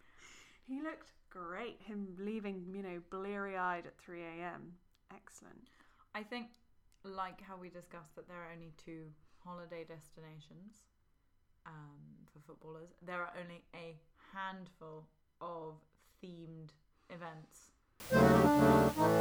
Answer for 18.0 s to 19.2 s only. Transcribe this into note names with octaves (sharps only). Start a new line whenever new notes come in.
D#2 C#3 F#3 A3 C5
F#4
G4
D4
D#2 C#3 F#3 A3
A2 E3 A3 D#4